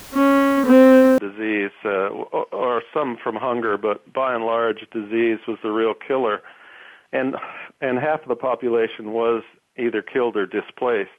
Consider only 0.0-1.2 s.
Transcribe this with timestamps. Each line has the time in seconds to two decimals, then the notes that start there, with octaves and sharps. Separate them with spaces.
0.14 C#4
0.66 C4